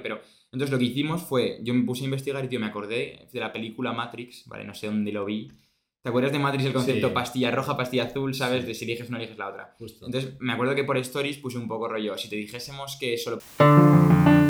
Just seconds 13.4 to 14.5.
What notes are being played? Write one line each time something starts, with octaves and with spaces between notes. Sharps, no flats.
D3 D4
F3
F2
F2
D4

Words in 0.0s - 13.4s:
Pero entonces lo que hicimos fue, yo me puse a investigar y, tío, me acordé de la película Matrix, ¿vale? No sé dónde lo vi. ¿Te acuerdas de Matrix el concepto Sí. pastilla roja, pastilla azul, ¿sabes? Sí. De si eliges una, eliges la otra. Justo. Entonces, me acuerdo que por stories puse un poco rollo, si te dijésemos que solo